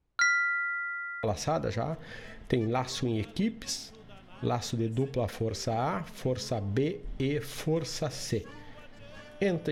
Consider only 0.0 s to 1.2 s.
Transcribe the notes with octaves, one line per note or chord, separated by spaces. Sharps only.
F6 B6